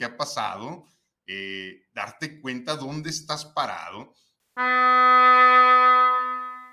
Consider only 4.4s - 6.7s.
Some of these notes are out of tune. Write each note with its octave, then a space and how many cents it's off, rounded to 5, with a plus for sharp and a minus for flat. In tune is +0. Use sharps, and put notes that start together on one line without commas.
B3 +35